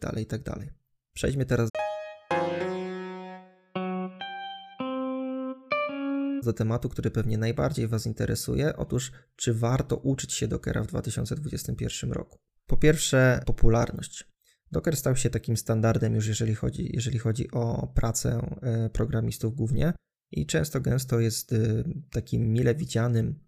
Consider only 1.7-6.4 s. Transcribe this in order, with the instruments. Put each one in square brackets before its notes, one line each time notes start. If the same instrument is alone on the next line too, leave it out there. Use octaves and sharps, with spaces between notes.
[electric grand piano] D#5 G#5
F#2 E3 F4 C5 G#5
F#3
[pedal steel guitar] F#3
G5
C4
D5
C#4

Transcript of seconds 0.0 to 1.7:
Tak itd. Przejdźmy teraz